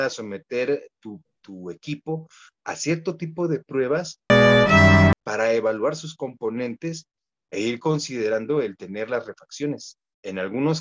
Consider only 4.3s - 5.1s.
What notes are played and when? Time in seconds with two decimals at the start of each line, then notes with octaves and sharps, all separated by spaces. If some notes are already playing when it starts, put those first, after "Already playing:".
Already playing: B2 G#3 D5
4.68 F#2 D#3 G3 E5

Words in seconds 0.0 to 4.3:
a someter tu, tu equipo a cierto tipo de pruebas